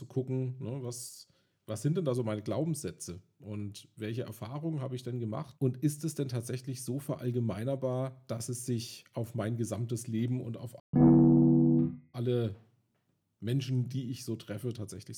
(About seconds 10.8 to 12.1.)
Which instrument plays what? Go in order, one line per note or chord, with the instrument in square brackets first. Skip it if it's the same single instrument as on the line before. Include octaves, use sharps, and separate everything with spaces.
[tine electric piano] D3 F#3 B3 E4